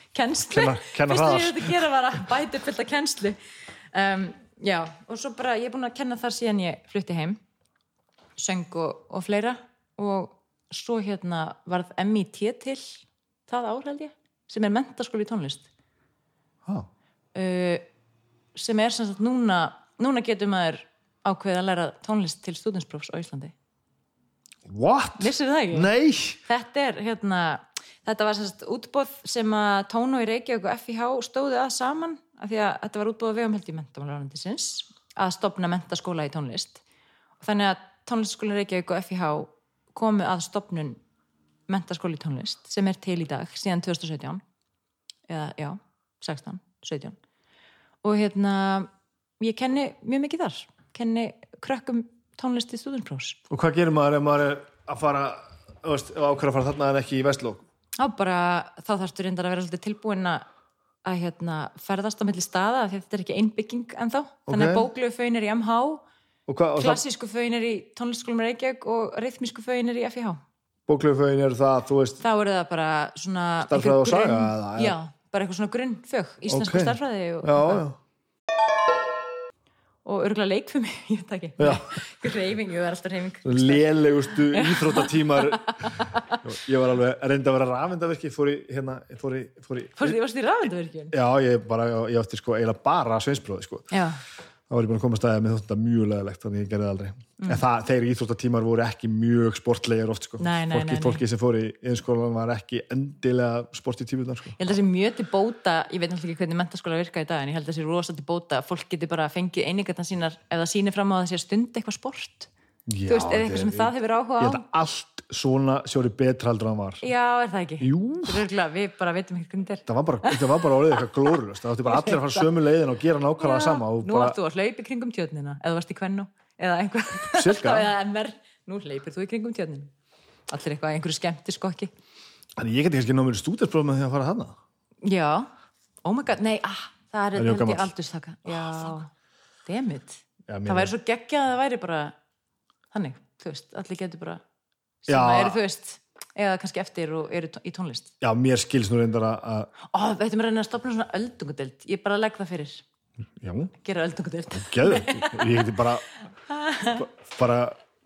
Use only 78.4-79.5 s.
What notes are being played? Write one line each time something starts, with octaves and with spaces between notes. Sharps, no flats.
E5
A5
D#5
C6
B4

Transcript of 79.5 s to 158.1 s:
og örgulega leik fyrir mig, ég veit ekki. Reyfing, ég var alltaf reyfing lélegustu íþróttatímar. Ég var alveg reyndi að vera rafendavirki fór í, hérna, fór í, fór í ég varst í rafendavirkjun já, ég bara, ég átti sko eiginlega bara sveinsbróði sko, Já, þá var ég búin að koma að staðið með þetta mjög leðilegt, þannig ég gerði aldrei. En það, þeir íþróttatímar voru ekki mjög sportlegir oft sko, Mm. Nei, nei, fólki, nei, fólki sem fór í innskólan var ekki endilega sportítímunar sko. Ég held að það sé mjög til bóta, ég veit náttúrulega ekki hvernig mentaskóla virka í dag, en ég held að það sé rosa til bóta að fólk geti bara fengið einingarnar sínar ef það sýnir fram á að það sé að stunda eitthvað sport Já, þú veist, eða eitthvað sem ég- það hefur áhuga ég á held að allt svona sjóri betra heldur en hann var. Já, er það ekki? Jú. Er örugglega, Við bara veitum ekki hvernig þetta er. Það var bara, orðið eitthvað glórulust það átti bara allir að fara sömu leiðin og gera nákvæmlega sama og Nú bara, þú að hlaupa í kringum tjörnina eða varst í kvennu eða einhver nú hleypir þú í kringum tjörnina. Allir eitthvað, einhverju skemmti skokki þannig ég geti kannski námið stúdinspróf með því að fara hana Já, oh my god, nei, ah, það Er er ég ég Já, Já, mér Það væri þannig, þú veist, allir getur bara sem Já. að eru, þú veist eða kannski eftir og eru í tónlist. Já, mér skils nú reyndar að, Ó, veitum við reyna að stopna svona öldungadeild ég bara legg það fyrir, já, gera öldungadeild geðu, ég geti bara bara